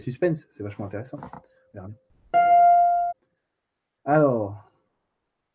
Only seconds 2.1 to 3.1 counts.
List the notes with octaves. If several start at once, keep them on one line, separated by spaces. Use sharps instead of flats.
F5